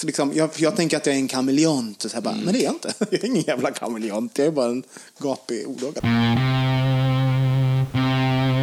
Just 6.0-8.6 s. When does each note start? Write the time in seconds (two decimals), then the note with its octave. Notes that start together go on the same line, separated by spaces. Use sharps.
6.04 A#2
6.36 C3
7.95 C3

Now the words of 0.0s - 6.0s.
Liksom, jag, jag tänker att jag är en kameleont. Så här, bara, Men det är jag inte. Jag är ingen jävla kameleont. Jag är bara en gapig odåga.